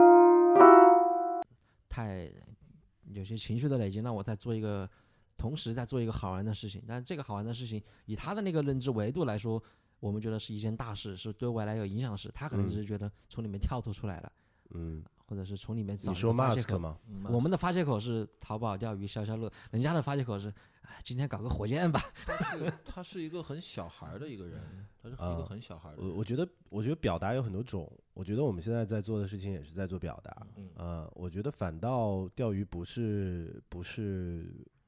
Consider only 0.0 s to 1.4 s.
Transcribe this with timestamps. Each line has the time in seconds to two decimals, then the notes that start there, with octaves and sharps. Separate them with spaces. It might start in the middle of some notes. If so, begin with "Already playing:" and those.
Already playing: D#4 F4
0.55 E4 F#4 G4